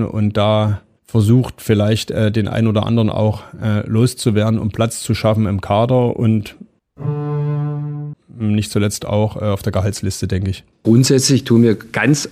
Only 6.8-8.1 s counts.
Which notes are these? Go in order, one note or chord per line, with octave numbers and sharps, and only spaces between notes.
D3